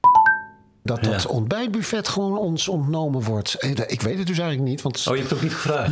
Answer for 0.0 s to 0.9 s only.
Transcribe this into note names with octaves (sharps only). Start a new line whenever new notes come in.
B5
A5
G6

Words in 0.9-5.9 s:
Dat dat Ja. ontbijtbuffet gewoon ons ontnomen wordt. Eh, Ik weet het dus eigenlijk niet. Want Oh, je hebt het ook niet gevraagd?